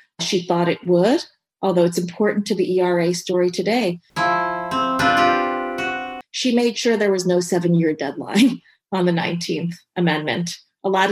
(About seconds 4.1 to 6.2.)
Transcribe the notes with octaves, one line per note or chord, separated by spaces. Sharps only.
F3 E4
C4
C4 D4 F4 B4 C5
F4 G4
F#4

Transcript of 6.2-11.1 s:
She made sure there was no seven year deadline on the 19th Amendment a lot